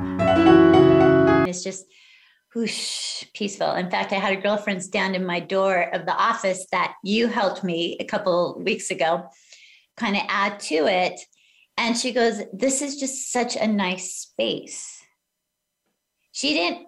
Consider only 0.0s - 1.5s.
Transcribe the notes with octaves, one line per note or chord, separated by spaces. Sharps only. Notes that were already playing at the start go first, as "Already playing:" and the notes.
Already playing: F#2
F#2 E5
F#5
E4 E5
E3 F#4 F#5
C#3 F#4 F#5
E5
C#3 F#4 F#5
E3 G#4 G#5